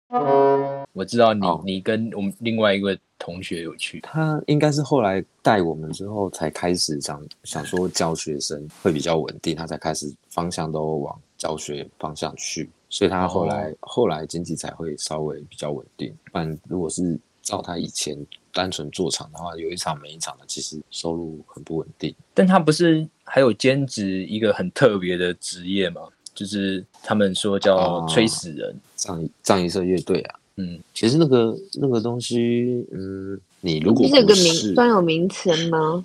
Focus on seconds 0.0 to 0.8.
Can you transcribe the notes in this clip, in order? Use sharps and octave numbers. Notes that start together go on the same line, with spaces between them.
B3
D3
C#3